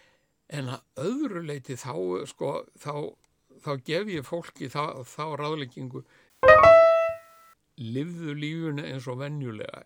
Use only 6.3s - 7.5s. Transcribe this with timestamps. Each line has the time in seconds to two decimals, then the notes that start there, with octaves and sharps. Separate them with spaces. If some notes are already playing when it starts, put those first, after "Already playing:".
6.43 C5
6.48 D#5
6.53 D#6
6.58 C#6
6.63 E5